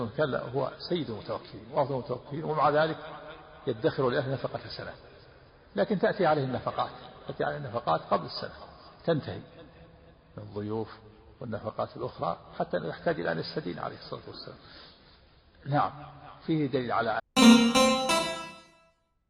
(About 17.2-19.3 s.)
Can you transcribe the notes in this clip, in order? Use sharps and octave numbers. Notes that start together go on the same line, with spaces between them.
C4
A#3
C4
E4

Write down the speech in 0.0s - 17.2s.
الله عليه وسلم كان هو سيد المتوكلين وأفضل المتوكلين ومع ذلك يدخر لأهله نفقة سنة. لكن تأتي عليه النفقات تأتي عليه النفقات قبل السنة تنتهي من الضيوف والنفقات الأخرى حتى يحتاج إلى أن يستدين عليه الصلاة والسلام. نعم فيه دليل على